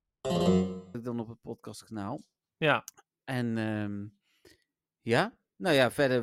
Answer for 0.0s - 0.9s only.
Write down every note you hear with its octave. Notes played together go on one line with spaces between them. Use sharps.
C3
F3
E2
F3
F#2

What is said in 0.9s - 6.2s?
ik dan op het podcastkanaal. Ja, En ehm, ja, nou ja, verder,